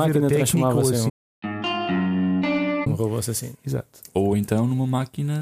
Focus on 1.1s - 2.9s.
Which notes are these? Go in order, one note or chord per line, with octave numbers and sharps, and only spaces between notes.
G#2
F4
F#2
D4